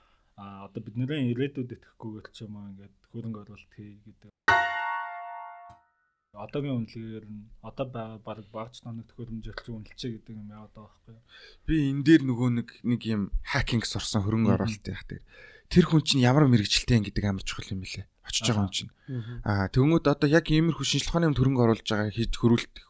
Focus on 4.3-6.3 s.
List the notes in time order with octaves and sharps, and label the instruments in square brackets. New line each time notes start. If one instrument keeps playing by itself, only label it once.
[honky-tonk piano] F5 A5 A#5 C#6 F#6 A#6